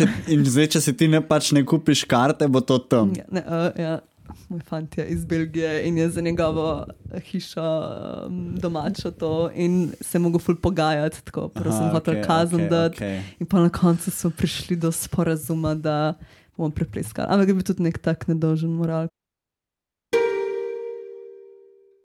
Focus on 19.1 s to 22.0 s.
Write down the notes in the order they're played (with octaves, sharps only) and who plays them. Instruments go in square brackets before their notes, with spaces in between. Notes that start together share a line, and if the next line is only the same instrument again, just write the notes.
[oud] G4 A#4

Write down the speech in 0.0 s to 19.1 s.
če, in zdaj, če si ti ne pač ne kupiš karte, bo to tam. Ja, ne, uh, ja. Moj fant je iz Belgije in je za njegovo hišo um, domačo to in se je mogel ful pogajati, tako prvo sem hotel okay, kazen okay, dati. Okay. In pa na koncu smo prišli do sporazuma, da bomo prepleskali. Ampak je bil tudi nek tak nedolžen moral,